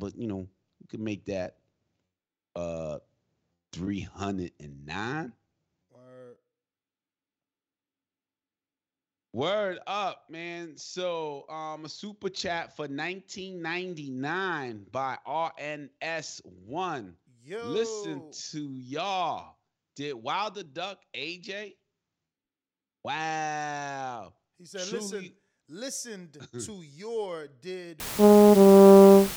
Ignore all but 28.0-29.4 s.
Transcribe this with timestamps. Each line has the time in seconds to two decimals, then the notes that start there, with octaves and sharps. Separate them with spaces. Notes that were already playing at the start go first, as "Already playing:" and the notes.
28.19 G#3
28.56 G3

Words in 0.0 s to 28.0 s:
but you know, you can make that uh three hundred and nine. Word. Word up, man. So, um, a super chat for 1999 by RNS1. Yo. Listen to y'all. Did Wilder duck AJ? Wow. He said, Truly- "Listen, listened to your did